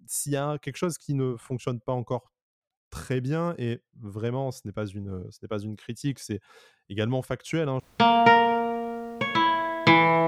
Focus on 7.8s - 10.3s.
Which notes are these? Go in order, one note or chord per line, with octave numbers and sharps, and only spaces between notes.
A#3
A#4
C#5
E4
E3